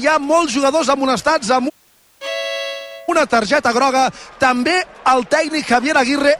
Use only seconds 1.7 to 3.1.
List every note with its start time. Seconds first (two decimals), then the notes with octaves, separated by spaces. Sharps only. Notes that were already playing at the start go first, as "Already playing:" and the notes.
2.21 C#5 E5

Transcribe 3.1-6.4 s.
una targeta groga, també el tècnic Javier Aguirre